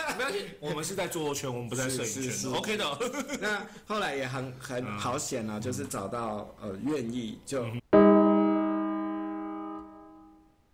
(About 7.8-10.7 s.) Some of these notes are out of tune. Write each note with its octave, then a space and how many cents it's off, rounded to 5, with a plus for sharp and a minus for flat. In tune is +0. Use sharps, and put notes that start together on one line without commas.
G#3 -45 D#4 +30